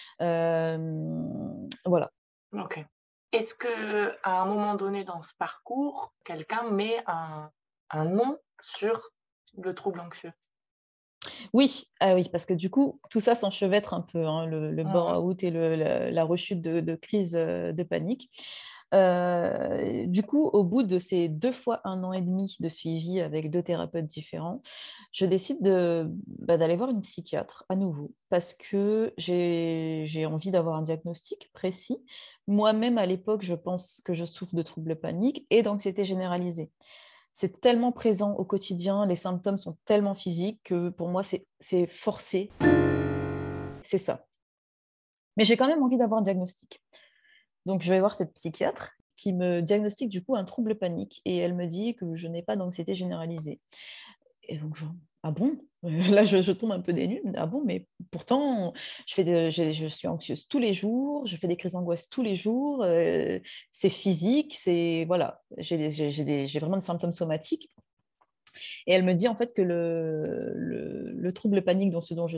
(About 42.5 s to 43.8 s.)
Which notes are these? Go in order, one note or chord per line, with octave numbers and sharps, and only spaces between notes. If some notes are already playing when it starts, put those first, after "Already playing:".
F#1 G#2 D4 F4 A6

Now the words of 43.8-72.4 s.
c'est ça. Mais j'ai quand même envie d'avoir un diagnostic. Donc, je vais voir cette psychiatre qui me diagnostique du coup un trouble panique et elle me dit que je n'ai pas d'anxiété généralisée. Et donc, je, ah bon Là, je, tombe un peu dénue. Ah bon, mais pourtant, je, fais je, suis anxieuse tous les jours, je fais des crises d'angoisse tous les jours, euh, c'est physique, c'est. Voilà, j'ai vraiment des symptômes somatiques. Et elle me dit en fait que le, le, trouble panique dont ce dont je